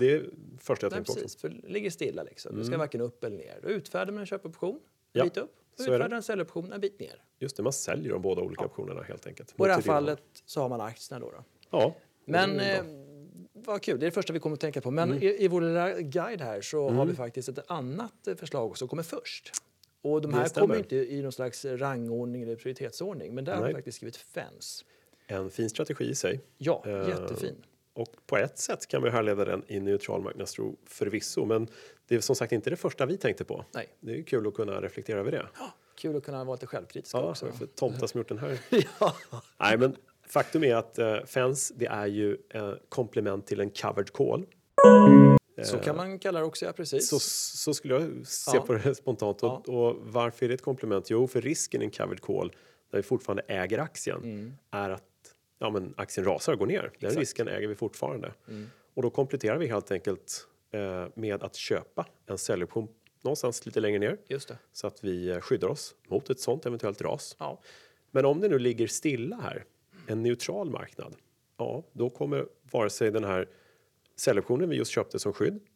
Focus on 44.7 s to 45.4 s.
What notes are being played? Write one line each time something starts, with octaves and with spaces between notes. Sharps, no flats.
C#5
G#3 B4
C#3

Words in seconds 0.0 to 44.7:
det är första jag Nej, tänker på också. precis, för det ligger stilla liksom. Det ska varken upp eller ner. Då utfärdar man en köpoption, Ja, bit upp. Det. utfärdar en säljoption, en bit ner. Just det, man säljer de båda olika optionerna helt enkelt. Och i det här fallet så har man aktierna då. då. Ja. Men eh, vad kul, det är det första vi kommer att tänka på. Men Mm. i, i vår lilla guide här så har vi faktiskt ett annat eh, förslag som kommer först. Och de här kommer inte i någon slags rangordning eller prioritetsordning. Men där har vi Nej. faktiskt skrivit FENS. En fin strategi i sig. Ja, Eh, jättefin. Och på ett sätt kan man härleda den i neutral marknadstro förvisso, men det är som sagt inte det första vi tänkte på. Nej. Det är kul att kunna reflektera över det. Ja, kul att kunna vara lite självkritisk Ja, också. för tomtar som gjort den här. ja. Nej, men faktum är att eh, FENS, det är ju eh, komplement till en covered call.